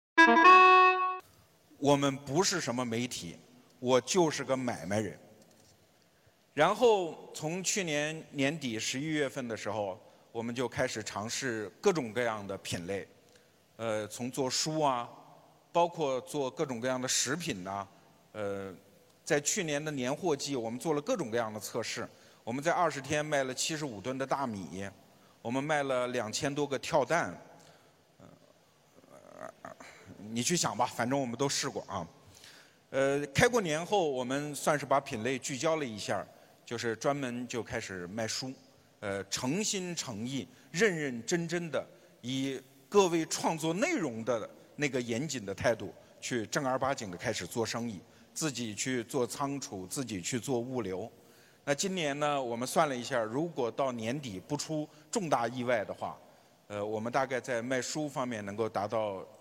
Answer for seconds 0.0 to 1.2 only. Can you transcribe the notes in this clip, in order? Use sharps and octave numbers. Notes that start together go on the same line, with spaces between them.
E4
A#3
E4
F#4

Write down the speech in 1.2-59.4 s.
我们不是什么媒体，我就是个买卖人。然后从去年年底十一月份的时候，我们就开始尝试各种各样的品类。呃，从做书啊，包括做各种各样的食品呐，呃，在去年的年货季，我们做了各种各样的测试。我们在二十天卖了七十五吨的大米，我们卖了两千多个跳蛋。呃，你去想吧，反正我们都试过啊。呃，开过年后，我们算是把品类聚焦了一下，就是专门就开始卖书。呃，诚心诚意、认认真真的以。各位创作内容的那个严谨的态度，去正儿八经的开始做生意，自己去做仓储，自己去做物流。那今年呢，我们算了一下，如果到年底不出重大意外的话，呃，我们大概在卖书方面能够达到